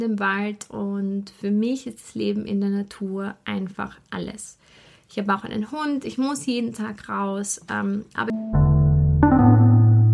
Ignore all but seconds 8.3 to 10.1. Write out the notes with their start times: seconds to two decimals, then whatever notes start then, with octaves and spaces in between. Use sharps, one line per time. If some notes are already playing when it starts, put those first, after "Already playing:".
Already playing: A3
8.53 E1 E2 D3
9.23 D4
9.31 C4
9.39 A2 B3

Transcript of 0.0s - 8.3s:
dem Wald und für mich ist das Leben in der Natur einfach alles. Ich habe auch einen Hund, ich muss jeden Tag raus, ähm, aber